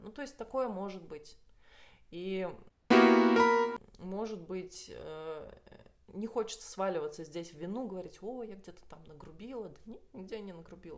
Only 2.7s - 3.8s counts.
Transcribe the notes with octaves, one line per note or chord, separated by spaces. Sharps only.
A#3 B3 E4 F#4 G4 A#4
A#4 A#5 B5